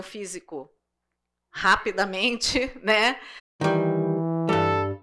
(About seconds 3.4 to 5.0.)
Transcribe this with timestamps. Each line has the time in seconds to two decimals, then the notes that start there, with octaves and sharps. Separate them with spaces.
3.61 D#3 E3 G3
4.49 G2 G3 A4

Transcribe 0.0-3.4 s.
físico rapidamente, né?